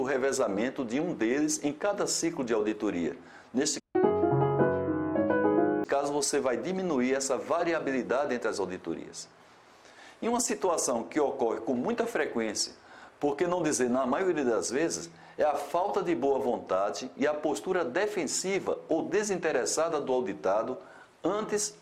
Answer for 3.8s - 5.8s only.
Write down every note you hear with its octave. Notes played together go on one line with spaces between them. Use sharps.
F#4
F#2 G#4
F4
C#3
G#4
F#2 B4
D#3
G#2 C#5
B4
D#3 G#4
F4